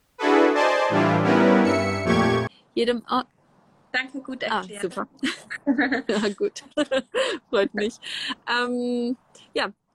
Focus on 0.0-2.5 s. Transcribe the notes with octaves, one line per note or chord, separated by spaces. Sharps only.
D4 E4 F#4 G#4 A4 B4
C5 D5 D#5 G#5 A5 C6
A2 E3 G3 D4 E4 F4
G3 B3 C#4 E4 A#4 B4
G2 E5 C#7
F2 A#2 A3 G4 C#6 G#6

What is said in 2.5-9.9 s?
jedem. Oh, Danke, gut ah, erklärt. Ah, super. ja, gut. Freut mich. Ähm, ja,